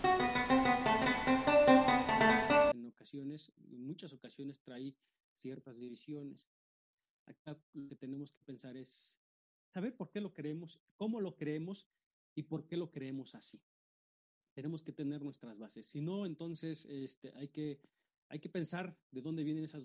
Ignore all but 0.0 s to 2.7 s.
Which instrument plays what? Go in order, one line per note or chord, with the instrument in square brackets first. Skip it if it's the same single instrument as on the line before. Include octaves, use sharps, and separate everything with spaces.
[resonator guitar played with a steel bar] F#4
B3
B3
C4
B3
A3
C4
B3
C4
D4
C4
B3
A3
A3
B3
D4